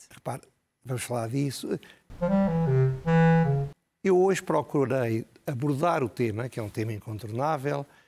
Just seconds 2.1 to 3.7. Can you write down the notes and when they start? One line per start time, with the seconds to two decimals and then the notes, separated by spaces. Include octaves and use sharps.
2.22 F3
2.29 G3
2.48 E3
2.67 C3
3.06 E3
3.45 C#3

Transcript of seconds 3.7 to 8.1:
Eu hoje procurei abordar o tema, que é um tema incontornável,